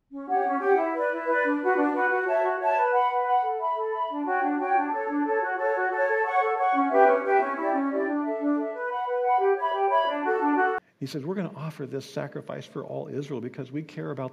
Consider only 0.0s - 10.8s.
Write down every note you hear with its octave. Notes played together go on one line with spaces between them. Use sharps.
C#4
G4 C#5 F#5
C#4
G4 C#5 F#5
E4
B4 D5
E4
B4 D5
D4
F#4 B4
D4
F#4 B4
F#4
C#5 E5 A5
F#4
C#5 E5 A5
B4
F#5 B5
B4
F#5 B5
A4
E5 B5
A4
E5 B5
D4
F#4 C#5 G5
D4
F#4 C#5 G5
D4
A4 C#5
D4
A4 C#5
F#4
A4 C#5
F#4
A4 C#5
A4
C#5 F#5 C#6
A4
C#5 F#5 C#6
C#4
G4 B4 E5
C#4
G4 B4 E5
C#4
E4 G4 D5
C#4
E4 G4 D5
D4
A4 E5
D4
A4 E5
B4
F#5 B5
B4
F#5 B5
G4
C#5 E5 B5
G4
C#5 E5 B5
D4
F#4 A4
D4
F#4 A4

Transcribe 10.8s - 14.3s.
He says, We're going to offer this sacrifice for all Israel because we care about